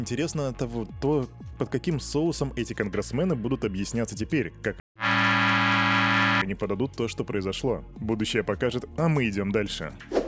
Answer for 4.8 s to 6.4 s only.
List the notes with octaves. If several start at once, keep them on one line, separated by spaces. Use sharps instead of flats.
A2 G3 C#4